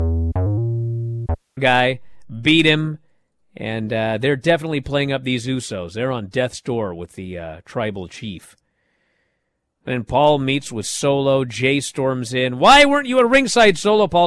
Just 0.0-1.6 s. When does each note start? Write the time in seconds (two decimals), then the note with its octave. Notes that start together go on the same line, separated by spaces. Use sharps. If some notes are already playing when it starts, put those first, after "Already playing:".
Already playing: E2
0.36 F#2
0.46 G#2
0.57 A#2
1.29 E2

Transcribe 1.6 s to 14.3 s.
guy, beat him, and uh, they're definitely playing up these Usos. They're on death's door with the uh, tribal chief. Then Paul meets with Solo. Jey storms in. Why weren't you at ringside? Solo. Paul